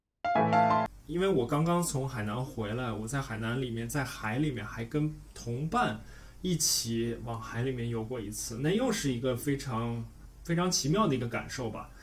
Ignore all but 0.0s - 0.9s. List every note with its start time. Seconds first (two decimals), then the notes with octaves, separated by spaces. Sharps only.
0.25 F5
0.35 A2 E3 A3 E5 G#5
0.53 F5 A5
0.70 A5 C6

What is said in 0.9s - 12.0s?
因为我刚刚从海南回来，我在海南里面在海里面还跟同伴一起往海里面游过一次，那又是一个非常非常奇妙的一个感受吧。